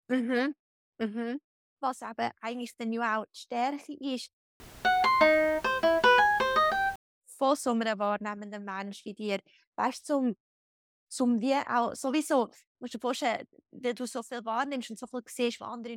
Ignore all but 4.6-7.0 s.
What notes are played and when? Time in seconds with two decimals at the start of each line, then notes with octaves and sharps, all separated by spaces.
4.85 F#5
5.04 C6
5.21 D#4
5.64 C5
5.83 E4
6.04 B4
6.18 G#5
6.40 C5
6.56 D#5
6.71 G5